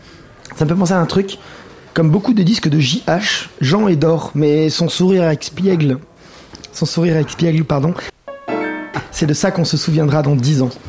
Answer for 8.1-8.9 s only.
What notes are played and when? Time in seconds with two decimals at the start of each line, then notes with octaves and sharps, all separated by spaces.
8.28 C#5
8.48 B2 G3 A3 D#4 F4 A4 E5
8.61 G6 A6 C#7